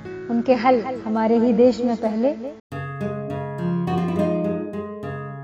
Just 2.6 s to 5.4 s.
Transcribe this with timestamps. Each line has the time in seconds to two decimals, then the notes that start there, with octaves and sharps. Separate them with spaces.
2.72 C#3
3.01 G#3
3.30 C#3
3.58 F3
3.87 F3 F#4
3.98 F4
4.08 E4
4.16 G#3 D#4 F4
4.44 G#3
4.73 G#3
5.03 C#3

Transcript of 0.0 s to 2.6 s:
उनके हल हमारे ही देश में पहले